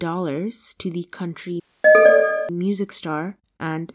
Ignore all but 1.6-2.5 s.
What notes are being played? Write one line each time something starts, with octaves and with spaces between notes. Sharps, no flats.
D#5
A4
D5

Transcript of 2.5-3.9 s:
music star and